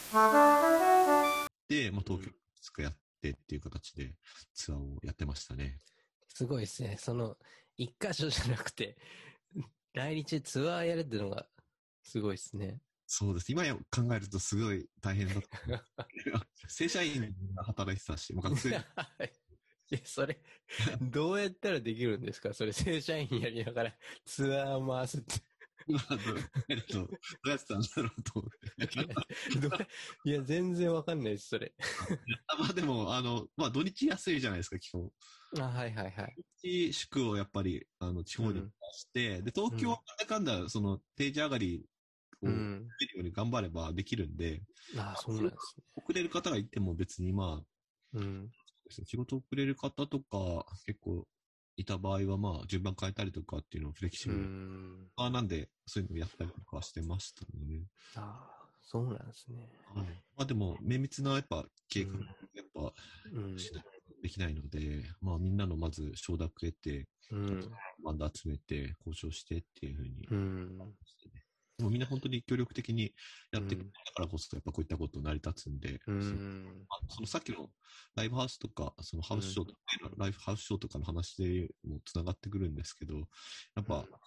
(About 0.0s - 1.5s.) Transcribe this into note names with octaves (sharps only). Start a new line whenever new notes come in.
A3
D4
E4
F#4
D4
D6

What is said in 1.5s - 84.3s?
て、まあ、東京2 日やってっていう形でツアーをやってましたね。すごいですね。その、一箇所じゃなくて、来日ツアーやるっていうのが、すごいですね。そうです。今や考えるとすごい大変だった。正社員が働いてたし、もう学生、え、それ、どうやったらできるんですか？それ、正社員やりながらツアー回すって。まあ、どうやってたんだろうと思って。いや、全然わかんないです、それ。まあでも、あの、まあ土日安いじゃないですか、基本。あ、はいはいはい。土日祝をやっぱり、あの、地方に出して、で、東京はなんだかんだ、その、定時上がりを出うん。るように頑張ればできるんで、あそうなんですね。遅れる方がいても別にまあ、うん。仕事遅れる方とか結構いた場合はまあ、順番変えたりとかっていうのをフレキシうブルん。あなんで、そういうのをやったりとかしてましたね。ああ、そうなんですね。はい。まあでも、綿密なやっぱ計画、うんやっぱうん。しないとできないので、まあみんなのまず承諾得て、うん。バンド集めて、交渉してっていうふうにうん。もうみんな本当に協力的にやってくれたからこそ、やっぱこういったこと成り立つんで、うん。まあそのさっきのライブハウスとか、そのハウスショーとか、ライブハウスショーとかの話でもつながってくるんですけど、やっぱ